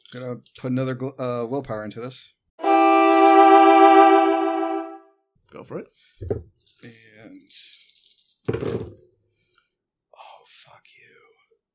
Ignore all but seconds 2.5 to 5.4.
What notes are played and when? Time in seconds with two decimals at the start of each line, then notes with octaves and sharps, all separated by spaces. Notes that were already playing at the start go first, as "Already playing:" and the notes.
2.61 E4 G4